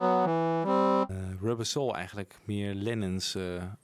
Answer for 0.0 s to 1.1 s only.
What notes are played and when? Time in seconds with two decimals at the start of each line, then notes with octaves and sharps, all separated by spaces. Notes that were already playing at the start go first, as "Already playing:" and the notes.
Already playing: F#3 B3
0.25 E3
0.64 G3 C4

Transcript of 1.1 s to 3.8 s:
Rubber Soul eigenlijk meer Lennon's eh,